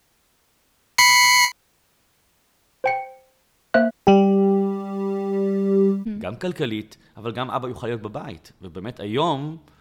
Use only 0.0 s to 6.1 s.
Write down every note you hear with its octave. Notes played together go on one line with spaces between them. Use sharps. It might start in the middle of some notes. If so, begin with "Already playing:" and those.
B5 C7 C#7
C5 G5 C#7
A#3 C5 E5 F#6
G3 G4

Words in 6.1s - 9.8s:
גם כלכלית, אבל גם אבא יוכל להיות בבית. ובאמת היום,